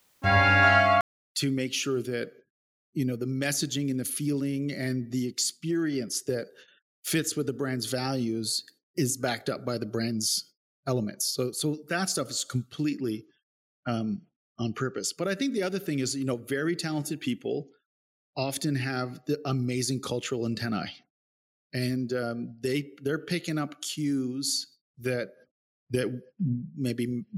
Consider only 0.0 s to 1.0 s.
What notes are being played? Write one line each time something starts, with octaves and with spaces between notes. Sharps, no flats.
G2 G3 C#4 F5
E5 C#6 F6